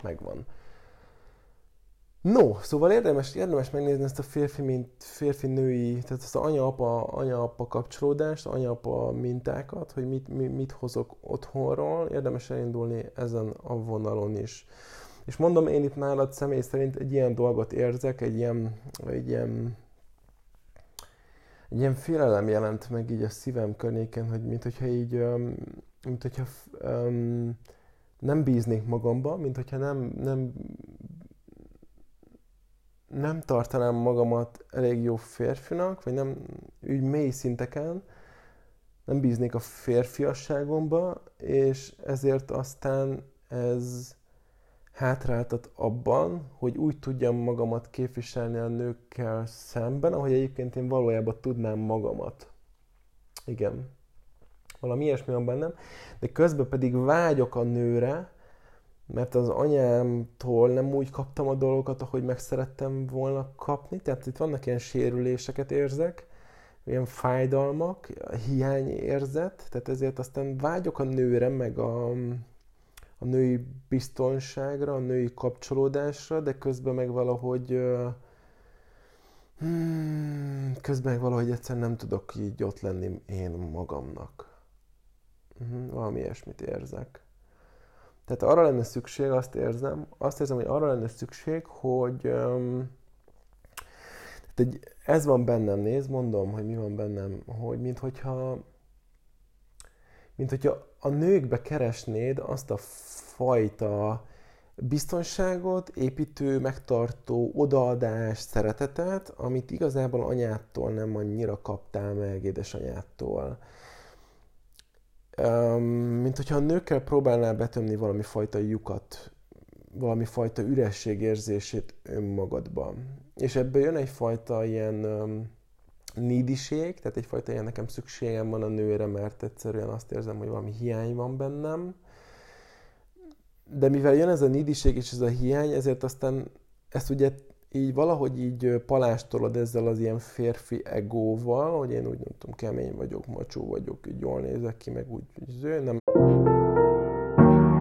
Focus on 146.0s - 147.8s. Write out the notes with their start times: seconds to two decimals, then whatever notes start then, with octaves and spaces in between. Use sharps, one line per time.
146.08 C5
146.15 C2 C3 F3 A#4
146.46 A4
146.76 A#4
147.38 D#2 D#3 F#3